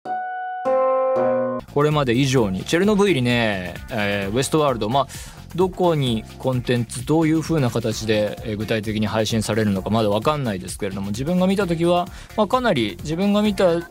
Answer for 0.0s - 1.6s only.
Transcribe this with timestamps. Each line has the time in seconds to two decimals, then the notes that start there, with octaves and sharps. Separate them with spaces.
0.05 F#5
0.65 C4
1.16 B2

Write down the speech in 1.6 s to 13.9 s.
これまで以上にチェルノブイリね、えー、ウエストワールドまあどこにコンテンツどういう風な形で具体的に配信されるのかまだ分かんないですけれども自分が見た時は、まあ、かなり自分が見た、